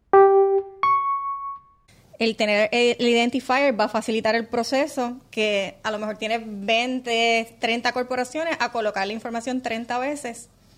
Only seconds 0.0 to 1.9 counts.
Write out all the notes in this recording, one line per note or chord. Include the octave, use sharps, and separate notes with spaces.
G4
C#6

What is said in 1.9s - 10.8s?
el tener el identifier va a facilitar el proceso que a lo mejor tiene 20, 30 corporaciones a colocar la información 30 veces